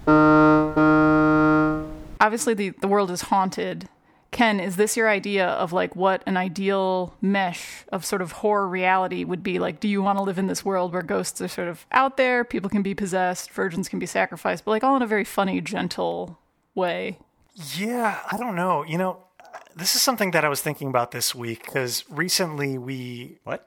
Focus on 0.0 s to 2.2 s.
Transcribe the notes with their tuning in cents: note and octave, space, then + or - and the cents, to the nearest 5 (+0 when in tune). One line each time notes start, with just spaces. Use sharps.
D#3 -20
D#3 -15